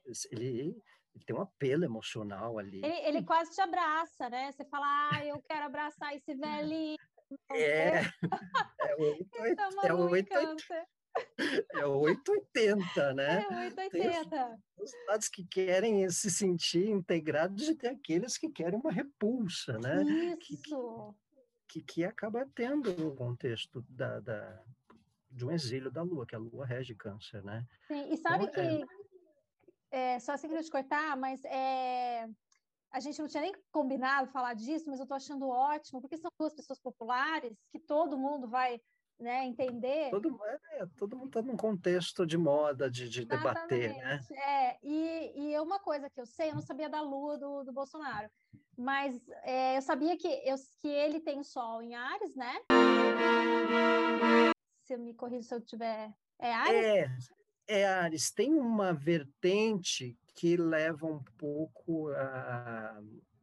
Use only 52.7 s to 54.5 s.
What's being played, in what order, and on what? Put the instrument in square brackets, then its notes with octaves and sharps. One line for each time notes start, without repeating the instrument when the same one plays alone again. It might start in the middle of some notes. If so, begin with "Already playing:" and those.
Already playing: [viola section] A3 C4 F4 A#4 D5
A#3 E4 A#4
A#3 E4 A#4
A#3 E4 A#4 D5